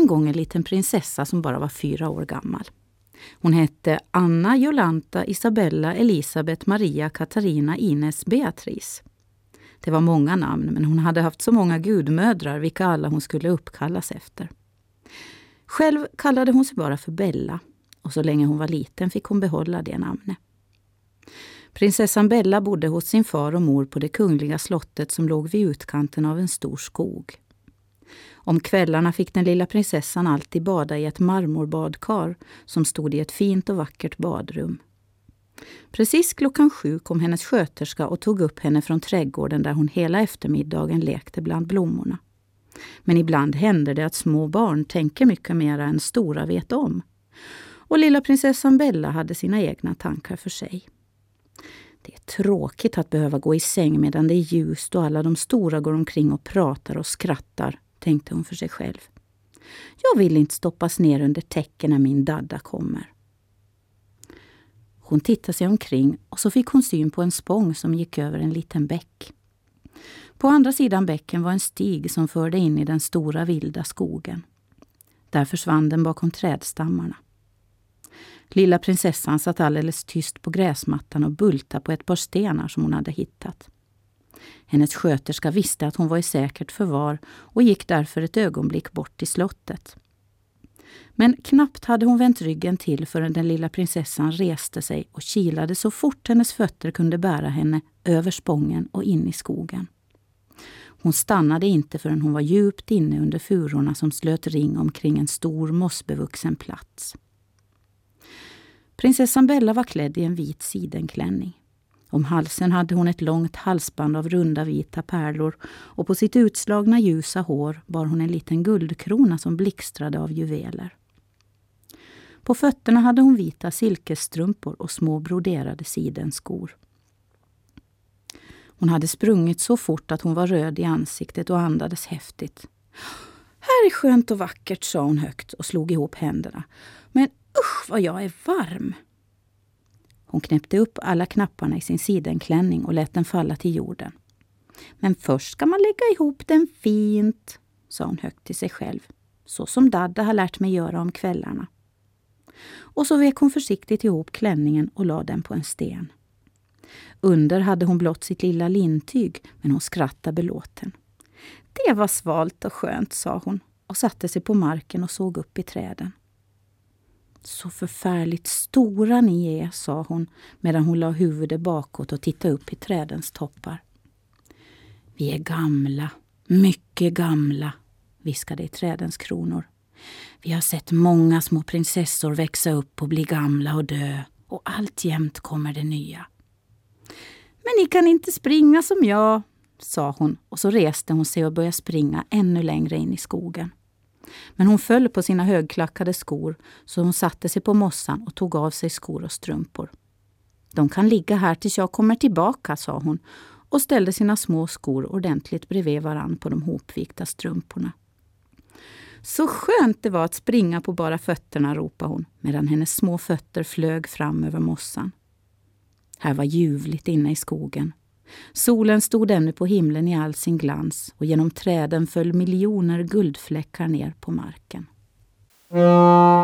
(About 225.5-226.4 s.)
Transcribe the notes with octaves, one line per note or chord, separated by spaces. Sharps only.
F3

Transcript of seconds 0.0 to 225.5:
en gång en liten prinsessa som bara var fyra år gammal. Hon hette Anna Jolanta Isabella Elisabet Maria Katarina Ines Beatrice. Det var många namn, men hon hade haft så många gudmödrar vilka alla hon skulle uppkallas efter. Själv kallade hon sig bara för Bella och så länge hon var liten fick hon behålla det namnet. Prinsessan Bella bodde hos sin far och mor på det kungliga slottet som låg vid utkanten av en stor skog. Om kvällarna fick den lilla prinsessan alltid bada i ett marmorbadkar som stod i ett fint och vackert badrum. Precis klockan sju kom hennes sköterska och tog upp henne från trädgården där hon hela eftermiddagen lekte bland blommorna. Men ibland händer det att små barn tänker mycket mera än stora vet om. Och lilla prinsessan Bella hade sina egna tankar för sig. Det är tråkigt att behöva gå i säng medan det är ljust och alla de stora går omkring och pratar och skrattar, tänkte hon för sig själv. Jag vill inte stoppas ner under täcken när min dadda kommer. Hon tittade sig omkring och så fick hon syn på en spång som gick över en liten bäck. På andra sidan bäcken var en stig som förde in i den stora vilda skogen. Där försvann den bakom trädstammarna. Lilla prinsessan satt alldeles tyst på gräsmattan och bultade på ett par stenar som hon hade hittat. Hennes sköterska visste att hon var i säkert förvar och gick därför ett ögonblick bort till slottet. Men knappt hade hon vänt ryggen till förrän den lilla prinsessan reste sig och kilade så fort hennes fötter kunde bära henne över spången och in i skogen. Hon stannade inte förrän hon var djupt inne under furorna som slöt ring omkring en stor mossbevuxen plats. Prinsessan Bella var klädd i en vit sidenklänning. Om halsen hade hon ett långt halsband av runda vita pärlor och på sitt utslagna ljusa hår bar hon en liten guldkrona som blixtrade av juveler. På fötterna hade hon vita silkesstrumpor och små broderade sidenskor. Hon hade sprungit så fort att hon var röd i ansiktet och andades häftigt. Här är skönt och vackert, sa hon högt och slog ihop händerna. Men usch vad jag är varm! Hon knäppte upp alla knapparna i sin sidenklänning och lät den falla till jorden. Men först ska man lägga ihop den fint, sa hon högt till sig själv. Så som Dadda har lärt mig göra om kvällarna. Och så vek hon försiktigt ihop klänningen och lade den på en sten. Under hade hon blott sitt lilla lintyg, men hon skrattade belåten. Det var svalt och skönt, sa hon och satte sig på marken och såg upp i träden. Så förfärligt stora ni är, sa hon medan hon la huvudet bakåt och tittade upp i trädens toppar. Vi är gamla, mycket gamla, viskade i trädens kronor. Vi har sett många små prinsessor växa upp och bli gamla och dö och alltjämt kommer det nya. Men ni kan inte springa som jag, sa hon och så reste hon sig och började springa ännu längre in i skogen. Men hon föll på sina högklackade skor så hon satte sig på mossan och tog av sig skor och strumpor. De kan ligga här tills jag kommer tillbaka, sa hon och ställde sina små skor ordentligt bredvid varann på de hopvikta strumporna. Så skönt det var att springa på bara fötterna, ropade hon medan hennes små fötter flög fram över mossan. Här var ljuvligt inne i skogen. Solen stod ännu på himlen i all sin glans och genom träden föll miljoner guldfläckar ner på marken.